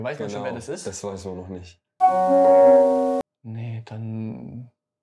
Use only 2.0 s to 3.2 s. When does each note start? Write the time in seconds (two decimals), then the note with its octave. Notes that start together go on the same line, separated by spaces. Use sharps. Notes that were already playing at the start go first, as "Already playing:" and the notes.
Already playing: F#4
2.08 F#3
2.27 C#4
2.44 C#4 A#4
2.61 C3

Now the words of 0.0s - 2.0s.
Weiß man schon, wer das ist? Das weiß man noch nicht.